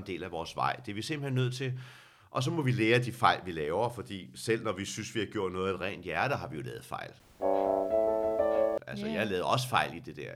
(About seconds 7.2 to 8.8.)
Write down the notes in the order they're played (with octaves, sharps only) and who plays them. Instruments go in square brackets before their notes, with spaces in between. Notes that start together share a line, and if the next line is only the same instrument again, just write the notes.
[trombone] G2 [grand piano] C#5
[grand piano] E5
[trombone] A2 [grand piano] E5
[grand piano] A4
E5
[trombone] A2 [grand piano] D5
[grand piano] C#5